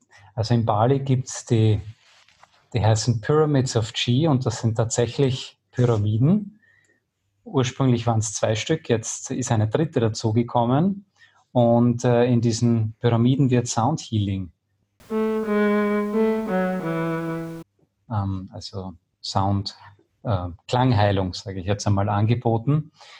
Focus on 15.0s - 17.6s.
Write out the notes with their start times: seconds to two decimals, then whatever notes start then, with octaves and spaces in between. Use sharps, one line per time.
15.11 A3
15.46 G#3
16.14 A3
16.49 F#3
16.83 E3